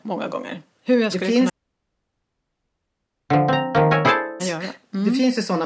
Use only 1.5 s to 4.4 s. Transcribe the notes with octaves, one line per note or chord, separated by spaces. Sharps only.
D3 F3
C4 A#5
D#3 F3 A#3
A#4 C#5 E5 G#5
E4 G#4 A4 C5 D5 A5